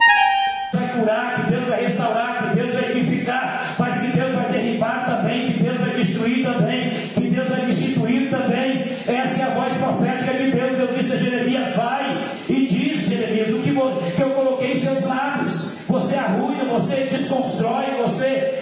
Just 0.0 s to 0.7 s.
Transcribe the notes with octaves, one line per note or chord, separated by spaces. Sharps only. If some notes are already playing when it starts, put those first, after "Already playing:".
A#5
G#5
G5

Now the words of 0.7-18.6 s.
vai curar, que Deus vai restaurar, que Deus vai edificar, mas que Deus vai derribar também, que Deus vai destruir também, que Deus vai destituir também. Essa é a voz profética de Deus. Deus disse a Jeremias: vai e diz, Jeremias, o que, que eu coloquei em seus lábios. Você arruina, você